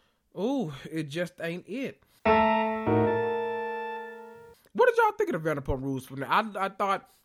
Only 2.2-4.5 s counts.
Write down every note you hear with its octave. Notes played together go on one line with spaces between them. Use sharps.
A3 E5 A5 A#5 E6
A2 D#4 F#4 A#4
A5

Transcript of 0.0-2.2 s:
ooh, it just ain't it.